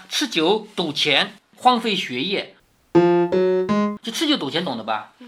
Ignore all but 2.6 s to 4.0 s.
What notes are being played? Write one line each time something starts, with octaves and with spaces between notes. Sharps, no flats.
F3
F#3
G#3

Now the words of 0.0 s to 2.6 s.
吃酒赌钱，荒废学业。